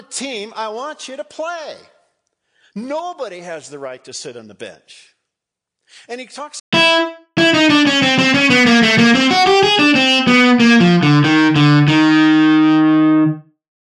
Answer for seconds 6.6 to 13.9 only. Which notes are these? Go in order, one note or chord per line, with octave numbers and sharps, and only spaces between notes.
E4
E4
D#4
D4
C#4
C4
C4
C#4
B3
A#3
A3
A#3
C4
F#4
G4
G#4
D4
C4
B3
A#3
F3
D3
D#3
D3
D#3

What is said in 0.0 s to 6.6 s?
team, I want you to play. Nobody has the right to sit on the bench. And he talks